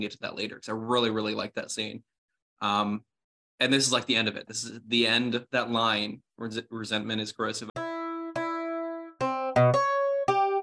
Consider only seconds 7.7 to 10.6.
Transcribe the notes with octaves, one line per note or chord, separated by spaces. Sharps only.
E4
E4
C4
B2
C#5
G4